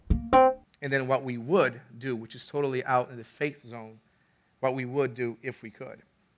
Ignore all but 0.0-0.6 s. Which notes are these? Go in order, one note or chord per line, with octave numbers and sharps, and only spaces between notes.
A#3
C4